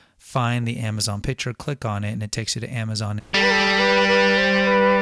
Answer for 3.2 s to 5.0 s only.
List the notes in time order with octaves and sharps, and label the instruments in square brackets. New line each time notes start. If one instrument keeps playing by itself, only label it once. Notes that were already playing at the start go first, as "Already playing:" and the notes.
[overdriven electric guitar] G3 [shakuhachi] A4
[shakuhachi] B4
A4
B4
B4
C5
B4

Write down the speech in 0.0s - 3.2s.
find the Amazon picture, click on it, and it takes you to Amazon.